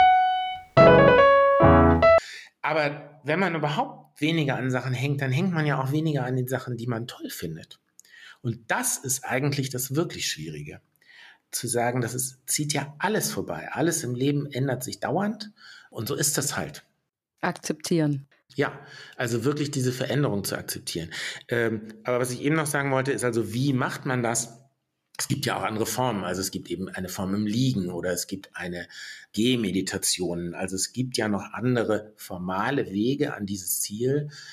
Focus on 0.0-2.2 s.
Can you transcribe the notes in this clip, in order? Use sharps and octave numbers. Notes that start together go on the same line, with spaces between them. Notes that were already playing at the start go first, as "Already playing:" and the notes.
Already playing: F#5
F#1 F#2 E3 G#3 C#4 E5
B4
C#5
B4
C#5
E2 C#3 E3 B3 E4
E5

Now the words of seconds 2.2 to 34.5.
Aber wenn man überhaupt weniger an Sachen hängt, dann hängt man ja auch weniger an den Sachen, die man toll findet. Und das ist eigentlich das wirklich Schwierige zu sagen, das zieht ja alles vorbei. Alles im Leben ändert sich dauernd und so ist das halt. Akzeptieren. Ja, also wirklich diese Veränderung zu akzeptieren. Ähm, aber was ich eben noch sagen wollte, ist also, wie macht man das? Es gibt ja auch andere Formen. Also es gibt eben eine Form im Liegen oder es gibt eine Gehmeditation. Also es gibt ja noch andere formale Wege an dieses Ziel,